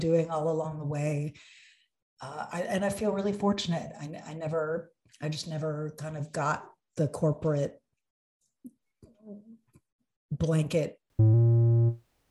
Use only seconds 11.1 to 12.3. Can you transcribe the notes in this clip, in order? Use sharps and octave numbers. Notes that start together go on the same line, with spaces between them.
A2
A#2